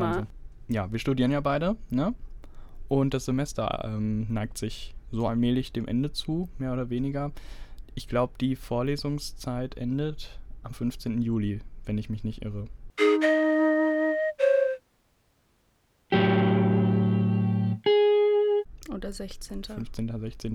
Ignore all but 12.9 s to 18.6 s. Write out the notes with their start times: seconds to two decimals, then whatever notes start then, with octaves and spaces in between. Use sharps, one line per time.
12.99 D#4 G#4
13.22 D#5
14.39 C5 C#5
16.12 A2 F#3 G4
17.86 G#4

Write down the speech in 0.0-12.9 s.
Wahnsinn. Ja, wir studieren ja beide, ne? Und das Semester ähm, neigt sich so allmählich dem Ende zu, mehr oder weniger. Ich glaube, die Vorlesungszeit endet am 15. Juli, wenn ich mich nicht irre.